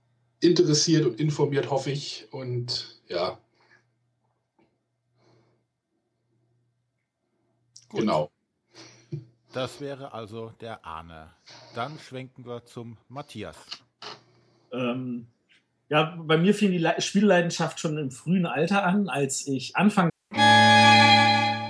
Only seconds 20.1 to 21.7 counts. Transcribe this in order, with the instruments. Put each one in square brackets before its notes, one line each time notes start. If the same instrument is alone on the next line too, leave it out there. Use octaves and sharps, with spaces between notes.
[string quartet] A2 D4 G#5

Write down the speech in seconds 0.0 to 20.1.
interessiert und informiert, hoffe ich. Und ja. Gut. Genau. Das wäre also der Arne. Dann schwenken wir zum Matthias. Ähm, ja, bei mir fing die Le Spielleidenschaft schon im frühen Alter an, als ich Anfang